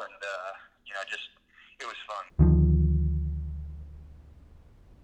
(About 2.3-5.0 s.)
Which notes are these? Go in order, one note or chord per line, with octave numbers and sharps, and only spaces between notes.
D2 D#3 F3